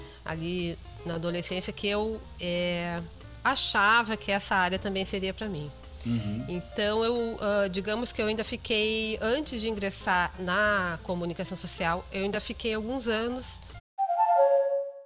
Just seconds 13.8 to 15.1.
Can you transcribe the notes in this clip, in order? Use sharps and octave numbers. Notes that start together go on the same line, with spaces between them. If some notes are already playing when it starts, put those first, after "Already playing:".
G5
F5
A5
F5
C#5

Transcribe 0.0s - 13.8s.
ali na adolescência, que eu é, achava que essa área também seria para mim. Uhum. Então eu, uh, digamos que eu ainda fiquei antes de ingressar na comunicação social, eu ainda fiquei alguns anos